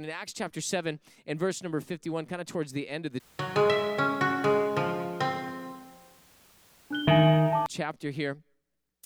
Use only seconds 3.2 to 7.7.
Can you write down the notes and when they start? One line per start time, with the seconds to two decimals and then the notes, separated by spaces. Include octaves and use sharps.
3.39 F#3
3.56 G#3
3.70 E5
3.98 C#4
4.21 F#4
4.44 G#3
4.77 F3
5.20 C4
6.90 D4 F#6 G7
7.07 D#3 E5 G#5
7.52 A5 D6